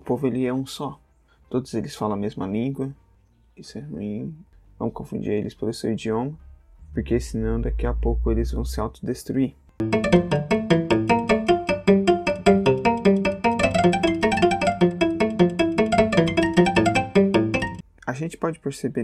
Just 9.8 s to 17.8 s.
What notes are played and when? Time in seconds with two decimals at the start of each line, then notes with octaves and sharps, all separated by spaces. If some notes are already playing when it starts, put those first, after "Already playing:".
Already playing: A2
9.93 A3
10.04 D5
10.13 F3 C5
10.32 D3
10.51 A3
10.71 E3
10.91 A2
11.10 A#3
11.30 A3 D5
11.49 F4
11.69 D4
11.88 G3
12.08 F4
12.27 D4
12.47 G3 F5
12.66 C3
12.85 A#3
13.05 G3
13.25 D4
13.45 A#3
13.60 D5
13.64 C4 E5
13.75 E5
13.79 F5
13.84 F3
13.93 G5
14.04 E4 C6
14.23 A3 A#5
14.32 G5
14.37 A5
14.42 F4
14.51 G5
14.62 D4
14.67 F5
14.81 F3
15.01 E4
15.21 A3
15.40 F3
15.60 E4
15.78 A3
15.93 F5
15.98 A3 E5
16.13 E3 D5
16.28 C6
16.38 E4
16.43 A#5
16.57 F3 A#5
16.66 G5
16.76 A2 A5
16.86 F5
16.95 C4 G5
17.16 G3
17.35 A2
17.54 C4
17.62 A#5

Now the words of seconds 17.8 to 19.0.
A gente pode perceber